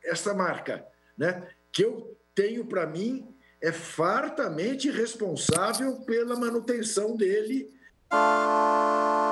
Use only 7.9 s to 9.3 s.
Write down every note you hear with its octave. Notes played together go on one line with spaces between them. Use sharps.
A3 D4 F4 F5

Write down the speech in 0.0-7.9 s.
essa marca, né? que eu tenho para mim é fartamente responsável pela manutenção dele